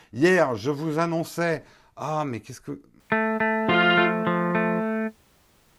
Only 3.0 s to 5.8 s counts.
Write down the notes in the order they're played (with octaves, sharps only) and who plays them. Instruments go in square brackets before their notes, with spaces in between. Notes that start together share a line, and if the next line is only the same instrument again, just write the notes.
[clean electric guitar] A3
A3
[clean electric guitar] F3 [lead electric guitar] F4
[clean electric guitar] A3
F3
A3